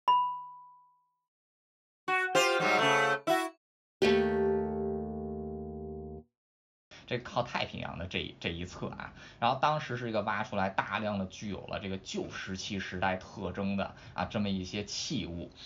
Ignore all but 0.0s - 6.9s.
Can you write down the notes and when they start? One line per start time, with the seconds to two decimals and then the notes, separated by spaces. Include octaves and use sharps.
0.08 B5
2.08 F#4
2.35 F4 G4 C5
2.60 G#2 F#3 G3
2.79 C#3 A3
3.27 E4 F#4
4.02 D#2 A3 G4